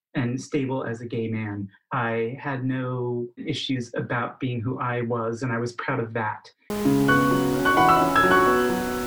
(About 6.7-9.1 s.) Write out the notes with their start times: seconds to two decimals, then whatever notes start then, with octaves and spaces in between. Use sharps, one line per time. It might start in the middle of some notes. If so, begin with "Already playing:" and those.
Already playing: G#3
6.85 C#3
7.08 B3 C#6 F#6
7.31 F#3
7.54 C#4
7.65 C#6 F#6
7.77 E3 F#5 B5
7.89 B5 E6
8.00 C#4
8.15 E6 G#6
8.23 F#3
8.31 C#6 F#6
8.46 B3
8.70 F#3